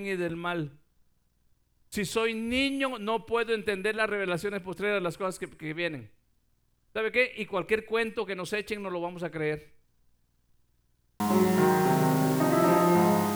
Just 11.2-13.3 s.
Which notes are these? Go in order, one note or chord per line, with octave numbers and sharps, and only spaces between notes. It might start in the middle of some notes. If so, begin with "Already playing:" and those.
Already playing: G#2
F#3
D#3
C3
G3
F3 D#4
E4
F3 D#4
G#2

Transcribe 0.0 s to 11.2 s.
y del mal. Si soy niño, no puedo entender las revelaciones posteriores de las cosas que, que vienen. ¿Sabe qué? Y cualquier cuento que nos echen no lo vamos a creer.